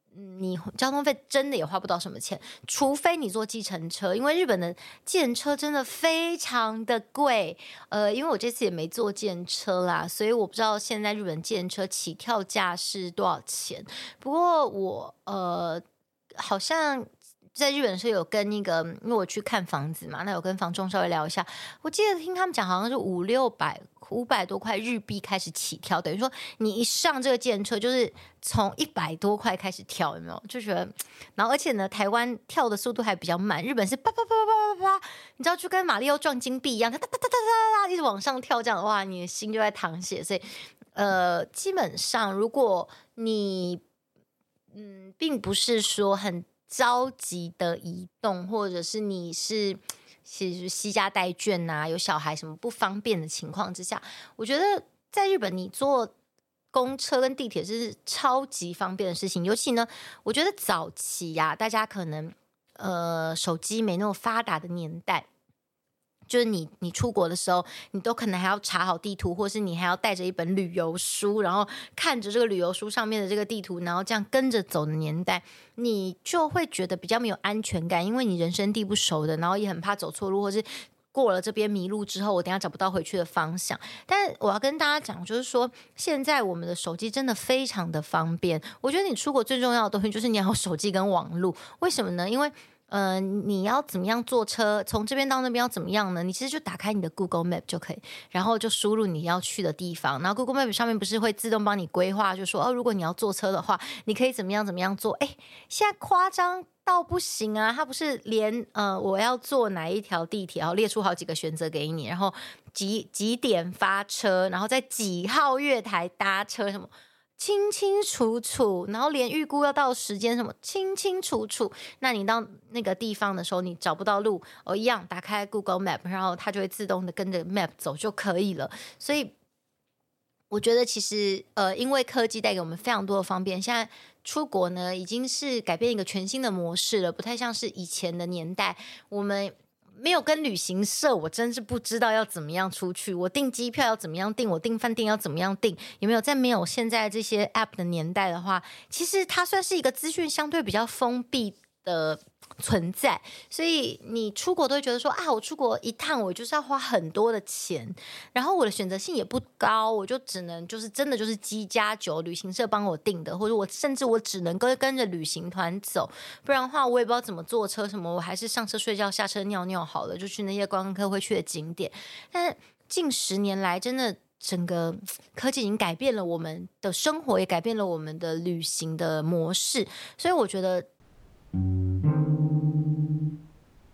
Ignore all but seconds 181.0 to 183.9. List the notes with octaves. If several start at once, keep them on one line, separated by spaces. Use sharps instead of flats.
F#2
D3 D#3 G#3 C4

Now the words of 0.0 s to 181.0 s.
你交通费真的也花不到什么钱，除非你坐计程车，因为日本的计程车真的非常的贵。呃，因为我这次也没坐计程车啦，所以我不知道现在日本计程车起跳价是多少钱。不过我呃好像在日本的时候有跟那个，因为我去看房子嘛，那有跟房仲稍微聊一下。我记得听他们讲，好像是五六百、五百多块日币开始起跳，等于说你一上这个计程车，就是从一百多块开始跳，有没有？就觉得，然后而且呢，台湾跳的速度还比较慢，日本是啪啪啪啪啪啪，你知道，就跟马里奥撞金币一样，哒哒哒哒哒哒哒，一直往上跳，这样的话，你的心就在淌血。所以，呃，基本上如果你，嗯，并不是说很。着急的移动，或者是你是其实西家带眷呐、啊，有小孩什么不方便的情况之下，我觉得在日本你坐公车跟地铁是超级方便的事情。尤其呢，我觉得早期呀、啊，大家可能呃手机没那么发达的年代。就是你，你出国的时候，你都可能还要查好地图，或是你还要带着一本旅游书，然后看着这个旅游书上面的这个地图，然后这样跟着走的年代，你就会觉得比较没有安全感，因为你人生地不熟的，然后也很怕走错路，或是过了这边迷路之后，我等下找不到回去的方向。但我要跟大家讲，就是说现在我们的手机真的非常的方便。我觉得你出国最重要的东西就是你要有手机跟网络，为什么呢？因为、呃，你要怎么样坐车？从这边到那边要怎么样呢？你其实就打开你的 Google Map 就可以，然后就输入你要去的地方。然后 Google Map 上面不是会自动帮你规划，就说哦，如果你要坐车的话，你可以怎么样怎么样坐？哎，现在夸张到不行啊！它不是连呃，我要坐哪一条地铁，然后列出好几个选择给你，然后几几点发车，然后在几号月台搭车什么？清清楚楚，然后连预估要到时间什么清清楚楚。那你到那个地方的时候，你找不到路，哦，一样打开 Google Map，然后它就会自动的跟着 Map 走就可以了。所以我觉得其实呃，因为科技带给我们非常多的方便，现在出国呢已经是改变一个全新的模式了，不太像是以前的年代，我们。没有跟旅行社，我真是不知道要怎么样出去。我订机票要怎么样订？我订饭店要怎么样订？有没有在没有现在这些 app 的年代的话，其实它算是一个资讯相对比较封闭的 存在，所以你出国都会觉得说啊，我出国一趟，我就是要花很多的钱，然后我的选择性也不高，我就只能就是真的就是机加酒旅行社帮我订的，或者我甚至我只能跟跟着旅行团走，不然的话我也不知道怎么坐车什么，我还是上车睡觉，下车尿尿好了，就去那些观光客会去的景点。但是近十年来，真的整个科技已经改变了我们的生活，也改变了我们的旅行的模式，所以我觉得。